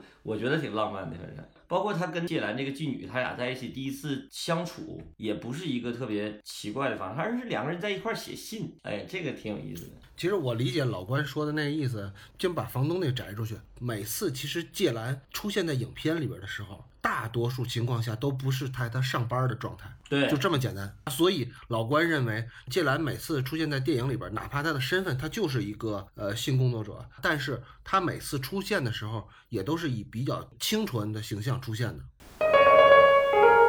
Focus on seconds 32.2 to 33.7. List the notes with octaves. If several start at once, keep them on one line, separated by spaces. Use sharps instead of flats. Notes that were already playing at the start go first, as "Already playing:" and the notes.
D#5
C#5
C#5
C#5
C#5
G#4
A#4